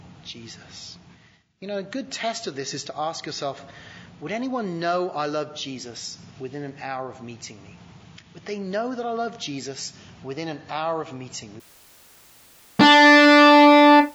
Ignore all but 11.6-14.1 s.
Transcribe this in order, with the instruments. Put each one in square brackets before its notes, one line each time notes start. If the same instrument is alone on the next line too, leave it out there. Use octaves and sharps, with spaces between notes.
[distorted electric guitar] D4